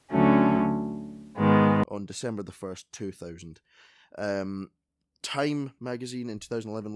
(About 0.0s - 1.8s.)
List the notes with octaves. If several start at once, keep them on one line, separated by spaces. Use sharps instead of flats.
D2 D3 F#3 A3 C#4
G#2 D#3 G#3 B3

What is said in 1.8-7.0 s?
on December the first, 2000. Um, Time magazine in 2011